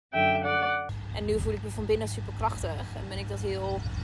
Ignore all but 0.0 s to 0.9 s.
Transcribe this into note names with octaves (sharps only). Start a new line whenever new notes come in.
F#2 D3 E5 G5
D5 F#5